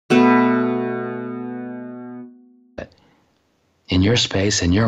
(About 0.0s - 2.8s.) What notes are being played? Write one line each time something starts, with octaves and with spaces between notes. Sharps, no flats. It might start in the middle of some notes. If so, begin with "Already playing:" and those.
B2 A3 B4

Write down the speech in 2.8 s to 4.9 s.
it. In your space, in your